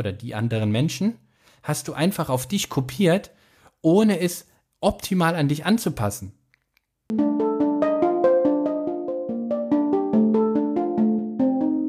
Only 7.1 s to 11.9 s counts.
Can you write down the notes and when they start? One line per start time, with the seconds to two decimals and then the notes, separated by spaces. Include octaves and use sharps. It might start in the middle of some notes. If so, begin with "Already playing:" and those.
Already playing: A3
7.19 D4
7.40 A4
7.60 D4
7.82 D#5
8.02 F4
8.24 C5
8.45 D4
8.66 D#5
8.87 F4
9.08 C5
9.29 A#3
9.51 D5
9.72 D4
9.93 G4
10.13 A3
10.34 A4
10.55 D4
10.76 F4
10.98 A3
11.19 A3
11.40 C4
11.61 D#4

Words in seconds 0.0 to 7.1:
oder die anderen Menschen, hast du einfach auf dich kopiert, ohne es optimal an dich anzupassen.